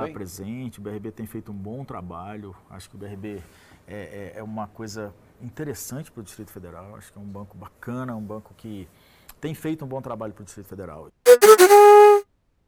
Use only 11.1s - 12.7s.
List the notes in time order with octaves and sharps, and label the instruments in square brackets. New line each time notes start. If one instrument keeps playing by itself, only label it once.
[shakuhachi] B4
G#4
A4
F#4
G#4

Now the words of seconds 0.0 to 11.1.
Está presente, o BRB tem feito um bom trabalho, acho que o BRB é, é, é uma coisa interessante para o Distrito Federal. Acho que é um banco bacana, um banco que tem feito um bom trabalho para o Distrito Federal.